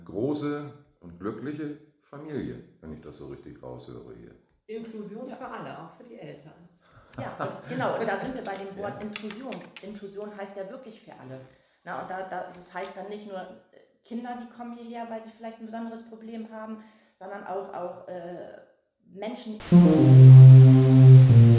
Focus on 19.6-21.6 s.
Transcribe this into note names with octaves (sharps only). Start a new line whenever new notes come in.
F3
D#3
C3
A#2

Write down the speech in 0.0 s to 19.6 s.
große und glückliche Familie, wenn ich das so richtig raushöre hier. Inklusion ja. für alle, auch für die Eltern. Ja, genau. Und da sind wir bei dem Wort ja. Inklusion. Inklusion heißt ja wirklich für alle. Na, und da, da, das heißt dann nicht nur äh, Kinder, die kommen hierher, weil sie vielleicht ein besonderes Problem haben, sondern auch, auch äh, Menschen,